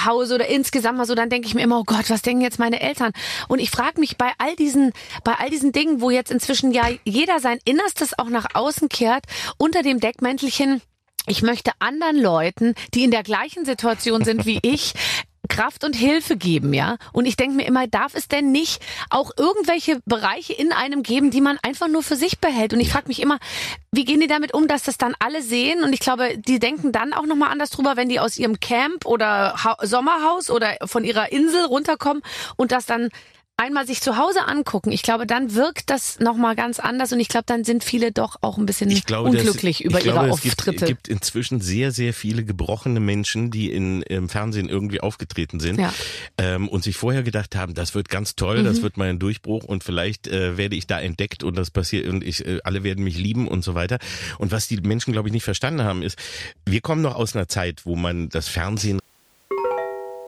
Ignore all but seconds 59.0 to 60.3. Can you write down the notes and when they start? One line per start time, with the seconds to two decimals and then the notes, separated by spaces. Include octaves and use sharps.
59.51 G4
59.58 A#5
59.64 B4
59.71 G#5
59.78 E5